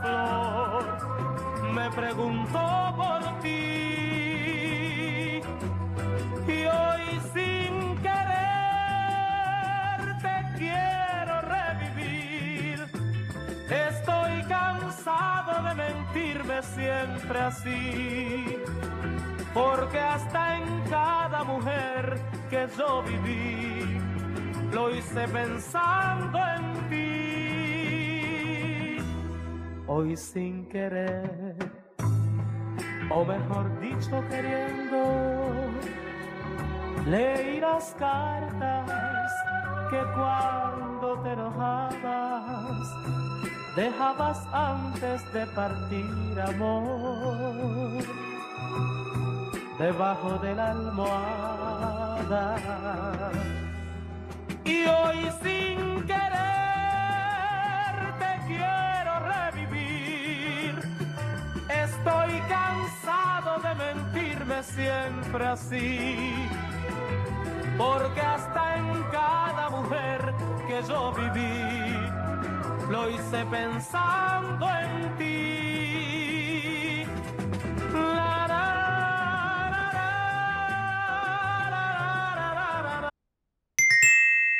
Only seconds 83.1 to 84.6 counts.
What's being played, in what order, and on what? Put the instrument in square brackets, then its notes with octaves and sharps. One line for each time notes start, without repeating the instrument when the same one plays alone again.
[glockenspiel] C7
A#6
E7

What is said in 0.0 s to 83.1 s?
flor me preguntó por ti. Y hoy sin querer te quiero revivir. Estoy cansado de mentirme siempre así porque hasta en cada mujer que yo viví, lo hice pensando en ti. Hoy sin querer, o mejor dicho queriendo, leí las cartas que cuando te enojabas, dejabas antes de partir amor debajo de la almohada. Y hoy sin querer te quiero revivir. Estoy cansado de mentirme siempre así. Porque hasta en cada mujer que yo viví, lo hice pensando en ti.